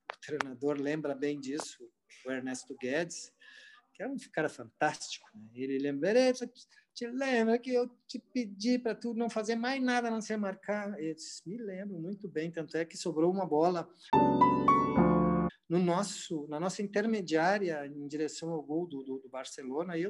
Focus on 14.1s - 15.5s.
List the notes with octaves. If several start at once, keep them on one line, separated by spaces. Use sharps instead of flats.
C#2 C#3 F#3 B3 D4 A5
B5
C#6
D2 D3 F3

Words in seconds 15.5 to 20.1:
no nosso, na nossa intermediária em direção ao gol do, do, do Barcelona e eu